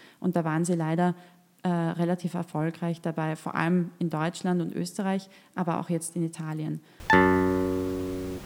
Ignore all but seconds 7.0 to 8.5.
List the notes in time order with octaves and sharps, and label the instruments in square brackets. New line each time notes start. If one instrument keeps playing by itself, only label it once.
[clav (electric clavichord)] F#2 A5